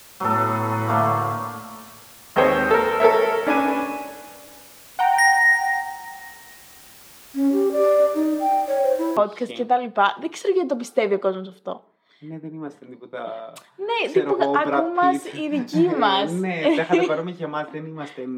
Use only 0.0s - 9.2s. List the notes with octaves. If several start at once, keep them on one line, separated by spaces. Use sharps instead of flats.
A2 F#3 B3 A4
D3 A3 A#3
D#2 G#3 C4 D#4 C5 C#5
A4 A#4
A4 A#4 C#5 E5
C#4 D4 B4 G#5
F#5 G5 A#5
A#6
C#4
G4
D5
D#4
G5
C#5
C5
E4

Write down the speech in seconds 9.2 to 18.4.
podcast και τα λοιπά. Δεν ξέρω γιατί το πιστεύει ο κόσμος αυτό. Ναι, δεν είμαστε τίποτα. Ναι, ξέρω τύπου εγώ, Brad ακούμε Pitt. οι δικοί μας. ναι, τα είχατε πάρουμε για εμάς, δεν είμαστε.